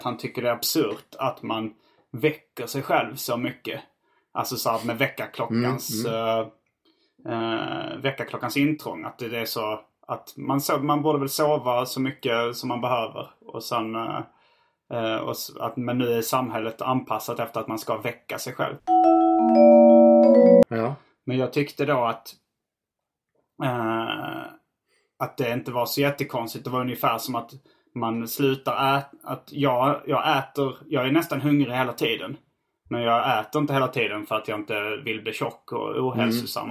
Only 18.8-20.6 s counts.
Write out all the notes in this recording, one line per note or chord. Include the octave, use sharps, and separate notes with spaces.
E4 F#5
E4 E5
E4
A#3
E5
A#3 D5
A#3
E4
A#3
B3 C#5
B4
F#3
C#5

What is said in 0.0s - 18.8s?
han tycker det är absurt att man väcker sig själv så mycket. Alltså så här med väckarklockans mm, mm eh, väckarklockans intrång. Att det är så att man, so man borde väl sova så mycket som man behöver. Och sen eh, eh, och att, men nu är samhället anpassat efter att man ska väcka sig själv.